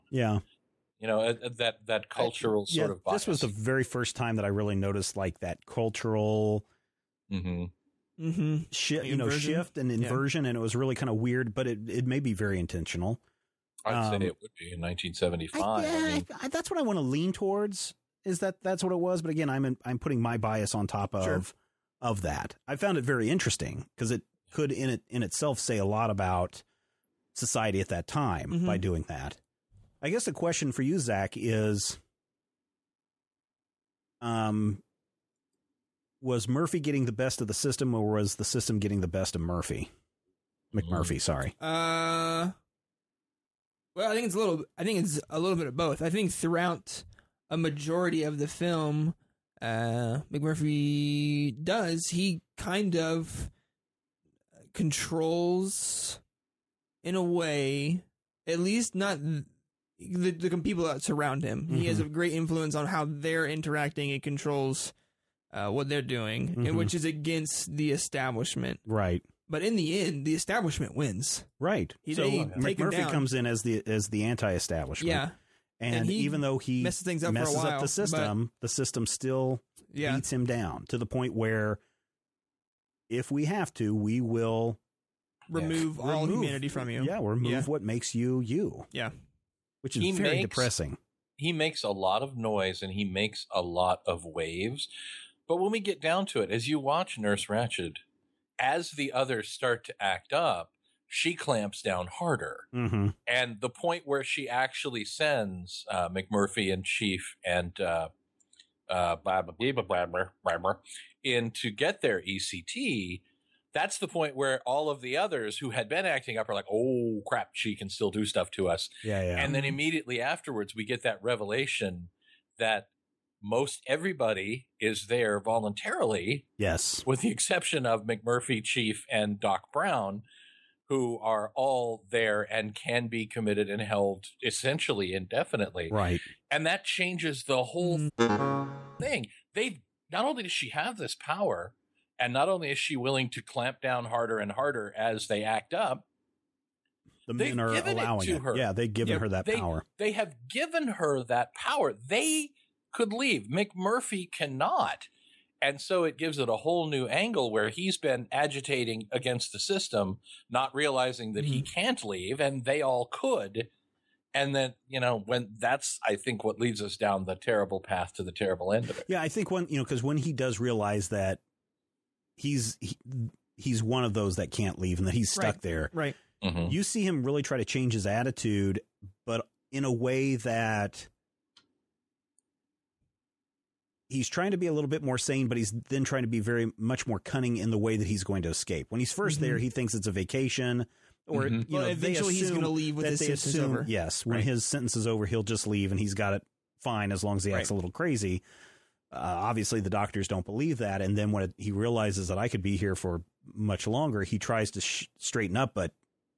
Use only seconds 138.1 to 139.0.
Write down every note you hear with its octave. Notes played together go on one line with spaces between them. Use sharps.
A#2
G#2
C#3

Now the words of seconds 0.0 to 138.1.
Yeah. You know, uh, uh, that, that cultural sort of bias. This was the very first time that I really noticed like that cultural hmm Mm-hmm. shi- you know, shift and Yeah. inversion, and it was really kind of weird, but it, it may be very intentional. I'd Um, say it would be in 1975. I, I yeah, mean, I- that's what I want to lean towards. Is that that's what it was? But again, I'm in, I'm putting my bias on top of Sure. Of that. I found it very interesting because it could in it in itself say a lot about society at that time Mhm. by doing that. I guess the question for you, Zach, is, um, was Murphy getting the best of the system, or was the system getting the best of Murphy? McMurphy, sorry. Uh, well, I think it's a little. I think it's a little bit of both. I think throughout a majority of the film, uh, McMurphy does he kind of controls, in a way, at least not the, the people that surround him. He has a great influence on how they're interacting. and controls uh, what they're doing, and Mhm. which is against the establishment. Right. But in the end, the establishment wins. Right. He- so they take McMurphy comes in as the as the anti-establishment. Yeah, and, And even though he messes things up for a messes while, up the system, the system still yeah, beats him down to the point where, if we have to, we will remove all remove- humanity from you. Yeah, remove Yeah. what makes you you. Yeah. which is He very makes- depressing. he makes a lot of noise and he makes a lot of waves. But when we get down to it, as you watch Nurse Ratched, as the others start to act up, she clamps down harder. hmm And the point where she actually sends uh, McMurphy and Chief and uh, uh, blah, blah, blah, blah, blah, blah, blah, in to get their ECT, that's the point where all of the others who had been acting up are like, oh crap, she can still do stuff to us. Yeah, yeah. And then immediately afterwards, we get that revelation that most everybody is there voluntarily, yes. with the exception of McMurphy, Chief, and Doc Brown, who are all there and can be committed and held essentially indefinitely. Right. And that changes the whole Mhm.